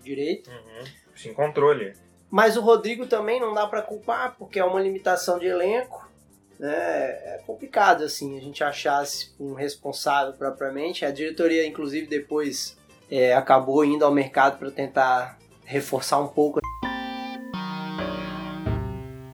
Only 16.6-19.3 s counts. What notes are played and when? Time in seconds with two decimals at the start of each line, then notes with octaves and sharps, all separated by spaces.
16.62 A1 C6
16.83 A#3 C4 G4 B5 A6
17.54 D#3 F#3
17.99 A#1 C#5
18.66 A#1 D#2 A2 C3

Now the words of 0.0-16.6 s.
direito. Uhum. Se encontrou ali. Mas o Rodrigo também não dá para culpar, porque é uma limitação de elenco. Né? É complicado assim a gente achasse um responsável propriamente. A diretoria, inclusive, depois é, acabou indo ao mercado para tentar reforçar um pouco